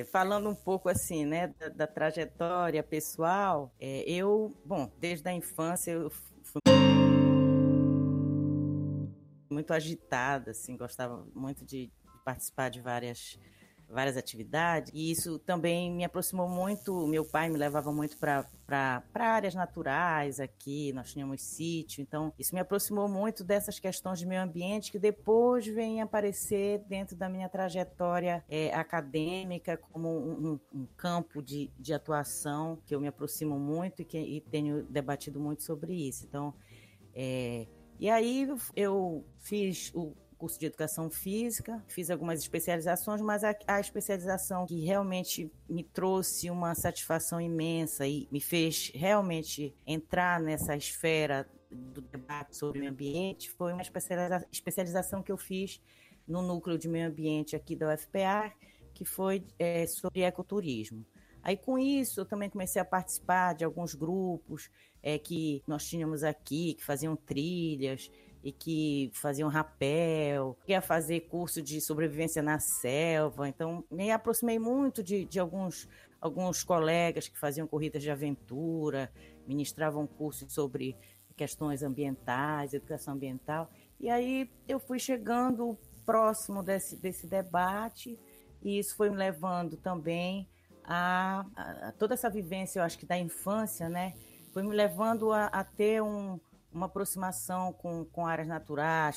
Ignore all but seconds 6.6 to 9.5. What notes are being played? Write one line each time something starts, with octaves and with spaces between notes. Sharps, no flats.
G2 D3 C4 C5 C#5 A#5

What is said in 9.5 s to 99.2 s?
muito agitada, assim, gostava muito de participar de várias várias atividades, e isso também me aproximou muito. Meu pai me levava muito para áreas naturais aqui, nós tínhamos sítio, então isso me aproximou muito dessas questões de meio ambiente que depois vem aparecer dentro da minha trajetória é, acadêmica como um, um, campo de, de atuação que eu me aproximo muito e, que, e tenho debatido muito sobre isso. Então, é, e aí eu fiz o curso de educação física, fiz algumas especializações, mas a, a, especialização que realmente me trouxe uma satisfação imensa e me fez realmente entrar nessa esfera do debate sobre o meio ambiente foi uma especializa especialização que eu fiz no núcleo de meio ambiente aqui da UFPA, que foi é, sobre ecoturismo. Aí com isso eu também comecei a participar de alguns grupos é, que nós tínhamos aqui, que faziam trilhas, e que faziam rapel, ia fazer curso de sobrevivência na selva. Então, me aproximei muito de, de alguns, alguns colegas que faziam corridas de aventura, ministravam cursos sobre questões ambientais, educação ambiental. E aí eu fui chegando próximo desse, desse debate, e isso foi me levando também a, a, toda essa vivência, eu acho que da infância, né? Foi me levando a, a ter um, uma aproximação com, com áreas naturais,